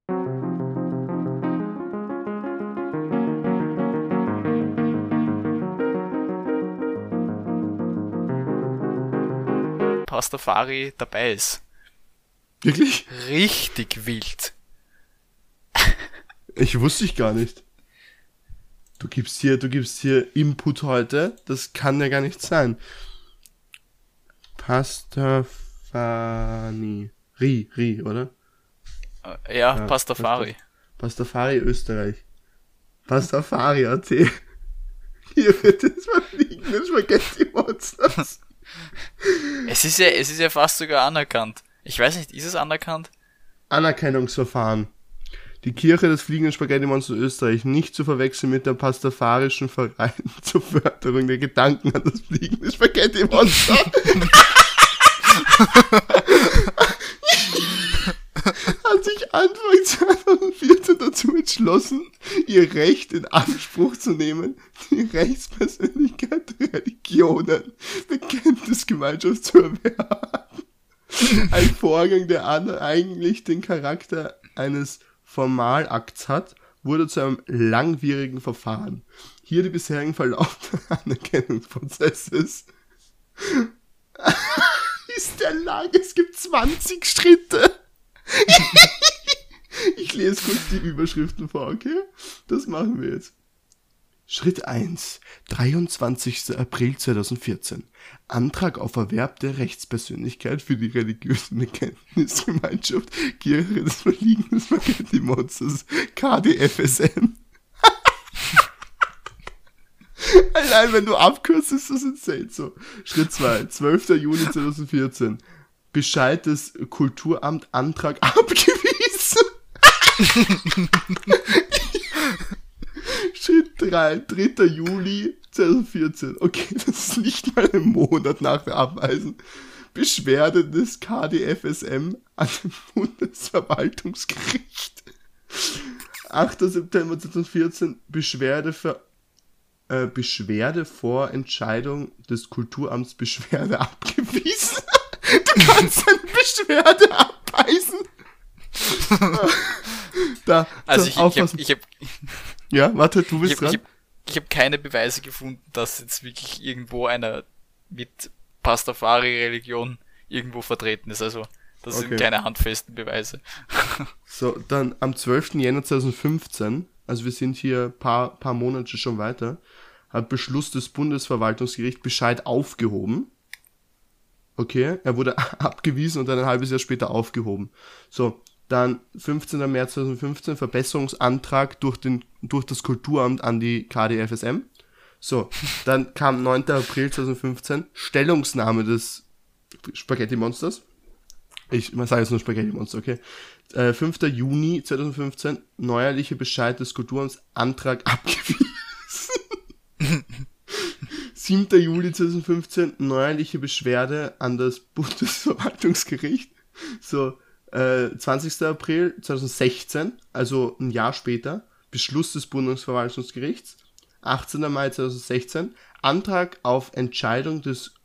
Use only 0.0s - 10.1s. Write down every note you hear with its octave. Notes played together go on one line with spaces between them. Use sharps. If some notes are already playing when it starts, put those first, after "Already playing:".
F#3 C4 F#4
C3
F3 C4 D#4
C3
F3 C4 D#4
C3
F3 C4 D#4
C3
F3 C4 D#4
G#3
C#4 F4
G#3
C#4 F4
G#3
C#4 F4
G#3
C#4 F4
D#3
F#3 A#3 C#4
D#3
F#3 A#3 C#4
D#3
F#3 A#3 C#4
D#3
F#3 A#3 C#4
G#2
D#3 A#3
G#2
D#3 A#3
G#2
D#3 A#3
G#2
D#3 A#3
F#3
C4 D#4 A#4
F#3
C4 D#4 A#4
F#3
C4 D#4 A#4
F#3
C4 D#4 A#4
G#2
F3 A#3 D#4
G#2
F3 A#3 D#4
G#2
F3 A#3 D#4
G#2
F3 A#3 D#4
C3
D#3 G#3 C4 F#4
C3
D#3 G#3 C4 F#4
C3
D#3 G#3 C4 F#4
C3
D#3 G#3 C4 F#4
D#3
G#3 C#4 F#4 A#4